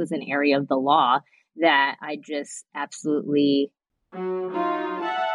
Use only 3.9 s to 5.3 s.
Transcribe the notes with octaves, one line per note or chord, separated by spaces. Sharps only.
F#3
F#3 D#4 F4
E5 F#5 A5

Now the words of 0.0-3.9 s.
was an area of the law that I just absolutely